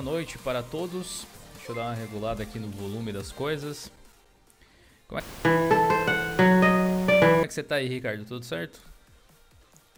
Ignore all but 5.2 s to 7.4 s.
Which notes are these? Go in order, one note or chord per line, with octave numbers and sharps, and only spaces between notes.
E3
A4
C5
F#5
F#3
D#5
D5
E3